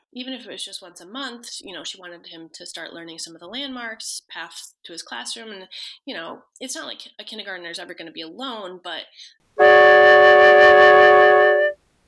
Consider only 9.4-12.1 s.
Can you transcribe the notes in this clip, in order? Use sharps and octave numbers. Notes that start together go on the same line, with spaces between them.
F#4 G#4 C#5 D5